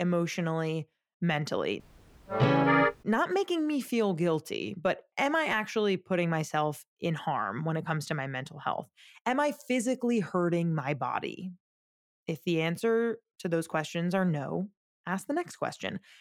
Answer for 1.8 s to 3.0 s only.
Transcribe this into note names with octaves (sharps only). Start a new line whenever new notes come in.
A2 G3
C#3 E3 C#4
G#4 A#4 D5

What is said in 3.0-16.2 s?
not making me feel guilty, but am I actually putting myself in harm when it comes to my mental health? Am I physically hurting my body? If the answer to those questions are no, ask the next question